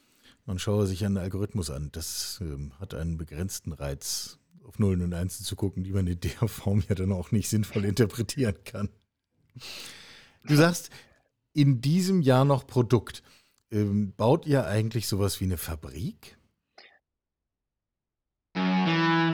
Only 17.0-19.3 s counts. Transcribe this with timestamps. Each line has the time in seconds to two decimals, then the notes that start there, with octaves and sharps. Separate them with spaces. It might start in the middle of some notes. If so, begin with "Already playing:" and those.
18.57 F#2
18.87 E3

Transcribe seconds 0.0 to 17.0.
man schaue sich einen Algorithmus an. Das ähm, hat einen begrenzten Reiz, auf Nullen und Einsen zu gucken, die man in der Form ja dann auch nicht sinnvoll interpretieren kann. Du sagst, in diesem Jahr noch Produkt. Ähm, baut ihr eigentlich sowas wie eine Fabrik?